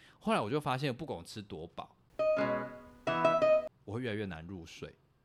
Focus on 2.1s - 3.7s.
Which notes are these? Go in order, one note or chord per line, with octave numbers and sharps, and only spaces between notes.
D#5
B2 G#3 C#4
E3 B3 E5
E5
D#5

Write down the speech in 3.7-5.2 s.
我会越来越难入睡。